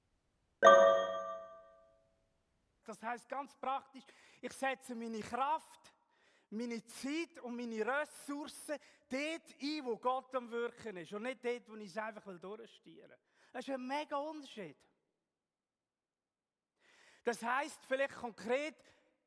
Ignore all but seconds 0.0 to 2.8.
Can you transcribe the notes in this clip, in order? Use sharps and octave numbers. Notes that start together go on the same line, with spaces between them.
C#5 E5 D6